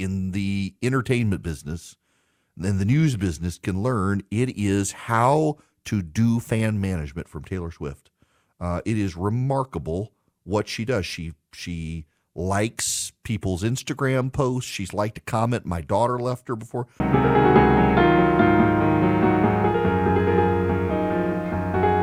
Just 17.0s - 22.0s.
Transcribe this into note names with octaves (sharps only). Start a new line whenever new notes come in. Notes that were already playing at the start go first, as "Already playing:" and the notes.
Already playing: C#2 C3 D#3 F#3 F#4
C3 G#4
A#4
D#3 G#4
F#4
C#2 G#4
F#3
D#3 F4
F#3
G#2 F4
G#2
D#3
F#3
G#2 F#4
G#2 G#4
F3 G#4
A#4
F#2 A#4
F#2 G#4
G#4
F3 A#4
G#4
F3
F#2
F#2 D#4
F3
F3
F#2
F#2 F#4
G#4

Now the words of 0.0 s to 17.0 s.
in the entertainment business and the news business can learn, it is how to do fan management from Taylor Swift. Uh, it is remarkable what she does. She she likes people's Instagram posts. She's liked to comment. My daughter left her before,